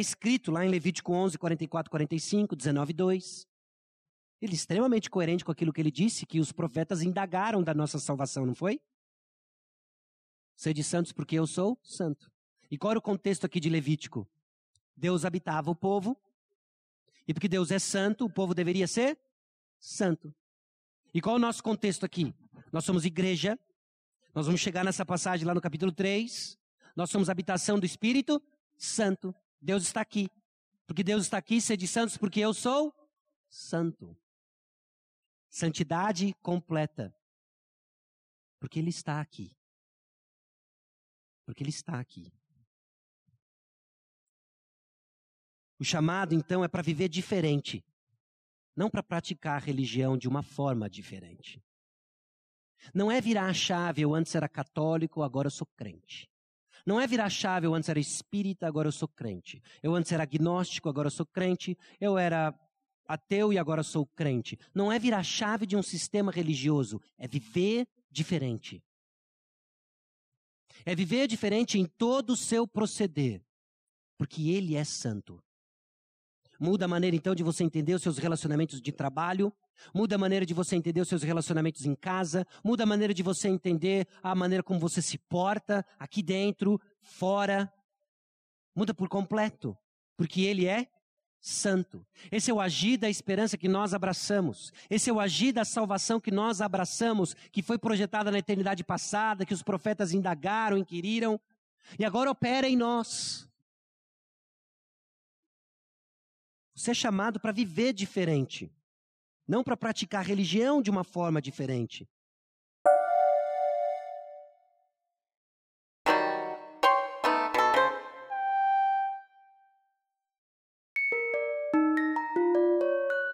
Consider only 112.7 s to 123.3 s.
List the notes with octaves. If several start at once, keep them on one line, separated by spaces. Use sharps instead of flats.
D5 F5 F#5
D#3 F#3 G3 F#4
C#5 G5 C6
A3 B3 D#4
B2 A4
C#3 C5
G5
C#7
A#4
D5
D#4
A#6
A#5
F4
D5
C#5
F#6